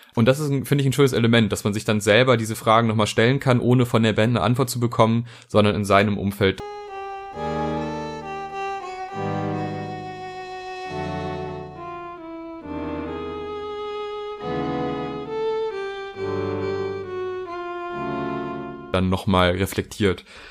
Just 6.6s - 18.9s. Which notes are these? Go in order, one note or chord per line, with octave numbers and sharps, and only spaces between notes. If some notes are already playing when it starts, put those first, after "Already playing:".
Already playing: G#4
G4
D#2 D#3 G3 G#4
A4
G4
G4
F#4
G#2 D#3 G3 B3 G4
F#4
F2 D3 F#3 A3
F4
E4
E2 C3 D#3 D4
G#4
D#2 C#3 E3 G#3 B3 G#4
A4
G4
G2 D3 F#3 G4
G4
F#4
F4
D2 C#3 F#3 A3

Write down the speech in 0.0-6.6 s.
Und das ist, finde ich, ein schönes Element, dass man sich dann selber diese Fragen nochmal stellen kann, ohne von der Band eine Antwort zu bekommen, sondern in seinem Umfeld